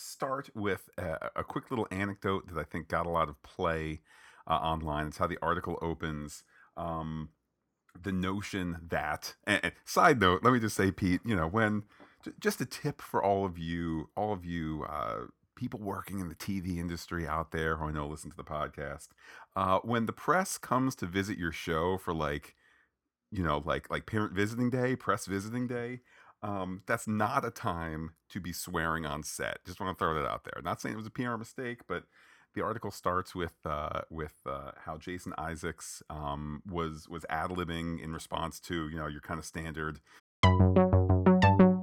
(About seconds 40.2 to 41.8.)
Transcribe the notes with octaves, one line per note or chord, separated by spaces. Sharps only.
F#2 B5
F#2
F#3
F#2
F#2
F#3
G2 A5
F#3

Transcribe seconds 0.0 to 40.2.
start with a, a, quick little anecdote that I think got a lot of play uh, online. It's how the article opens. Um, the notion that, and, and side note, let me just say, Pete, you know when just a tip for all of you, all of you uh, people working in the TV industry out there who I know listen to the podcast. Uh, when the press comes to visit your show for like, you know, like like parent visiting day, press visiting day, um, that's not a time to be swearing on set. Just want to throw that out there. Not saying it was a PR mistake, but the article starts with uh, with uh, how Jason Isaacs um, was was ad libbing in response to you know your kind of standard